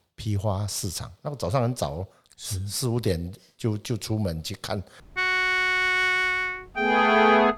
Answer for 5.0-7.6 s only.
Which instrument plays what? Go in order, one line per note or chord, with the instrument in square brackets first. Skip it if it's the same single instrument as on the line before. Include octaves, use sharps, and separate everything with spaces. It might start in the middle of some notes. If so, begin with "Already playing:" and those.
[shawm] F#4
[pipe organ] A3 B3 G#4 [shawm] G5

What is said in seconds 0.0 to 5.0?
批发市场。那个早上很早，四四五点就就出门去看